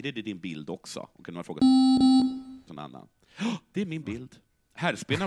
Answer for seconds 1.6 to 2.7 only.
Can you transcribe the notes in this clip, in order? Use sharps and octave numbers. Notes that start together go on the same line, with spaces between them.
C4
C4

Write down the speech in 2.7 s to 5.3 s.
någon annan? Ja, det är min bild. Herrspelarna